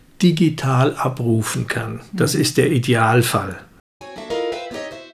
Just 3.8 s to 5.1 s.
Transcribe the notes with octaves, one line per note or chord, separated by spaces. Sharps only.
C4 F#4 C#5 G#5
A#3 D4 F#4 A4 E5
E4 F4 A4 A#4 D#5 F5
F4 B4 C5 E5 F5 G5
B3 C4 D#4 G4 C#5 D#5
F#4 C5 E5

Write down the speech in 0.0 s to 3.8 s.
digital abrufen kann. Das mhm. ist der Idealfall.